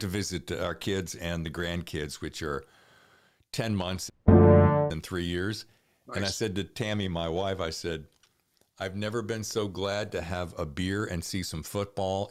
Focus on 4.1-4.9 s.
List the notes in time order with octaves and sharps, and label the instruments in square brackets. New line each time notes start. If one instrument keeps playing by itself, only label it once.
[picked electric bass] F#2 G#3 [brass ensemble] D3 [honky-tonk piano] F3 A3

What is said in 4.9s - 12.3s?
and three years. Nice. And I said to Tammy, my wife, I said, I've never been so glad to have a beer and see some football